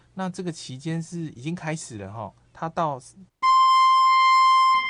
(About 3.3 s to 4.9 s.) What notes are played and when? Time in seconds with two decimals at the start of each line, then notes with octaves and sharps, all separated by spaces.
3.43 C6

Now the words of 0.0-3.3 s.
那这个期间是已经开始了哈，它到